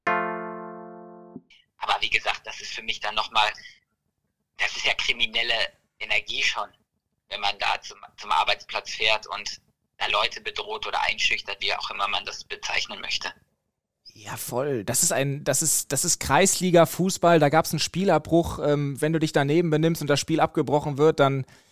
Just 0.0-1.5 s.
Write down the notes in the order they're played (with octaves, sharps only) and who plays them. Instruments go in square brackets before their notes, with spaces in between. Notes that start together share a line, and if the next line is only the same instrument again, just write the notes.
[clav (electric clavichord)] F3 A3 F4